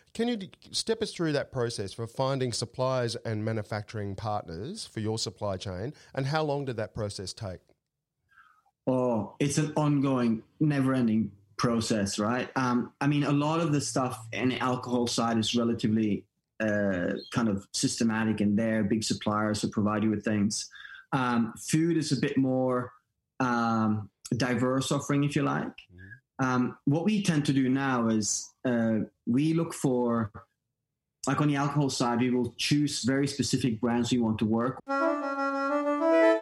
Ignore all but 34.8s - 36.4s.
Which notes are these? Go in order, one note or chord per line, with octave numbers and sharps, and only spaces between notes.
C#4
E4
D4
C#4
C#4
C#4
D4
D4
E4
B4
A4